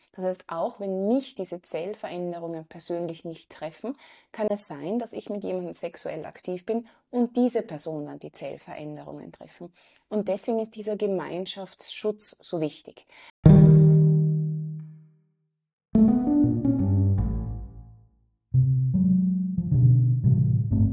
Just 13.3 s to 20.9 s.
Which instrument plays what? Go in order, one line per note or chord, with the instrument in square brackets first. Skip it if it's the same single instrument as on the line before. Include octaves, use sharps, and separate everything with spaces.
[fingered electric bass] D#3 G3
A3
B3
D4
A#2
C#4
G2
A1
C3
F#3 G#3
F3
B2 D3
A2 C3 E3 G3
G1 A2 A3 C4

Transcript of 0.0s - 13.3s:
Das heißt, auch wenn mich diese Zellveränderungen persönlich nicht treffen, kann es sein, dass ich mit jemandem sexuell aktiv bin und diese Person dann die Zellveränderungen treffen. Und deswegen ist dieser Gemeinschaftsschutz so wichtig.